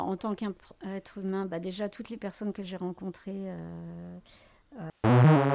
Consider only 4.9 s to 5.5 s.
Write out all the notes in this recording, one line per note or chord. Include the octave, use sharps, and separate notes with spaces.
A2
B2
D#3
C#3